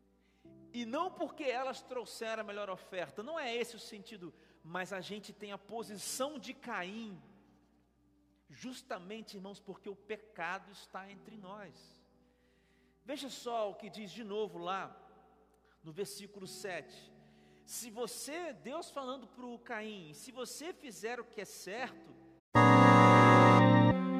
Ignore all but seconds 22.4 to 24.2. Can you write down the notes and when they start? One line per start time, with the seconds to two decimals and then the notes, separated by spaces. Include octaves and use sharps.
22.55 A#2 F#3 B3 C4 D4 G#4 C#5 A#5